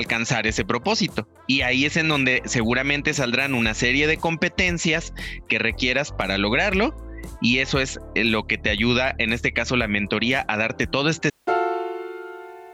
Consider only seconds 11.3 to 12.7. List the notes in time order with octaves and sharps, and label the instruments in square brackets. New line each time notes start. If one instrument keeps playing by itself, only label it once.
[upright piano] F4 F#4 A4 F5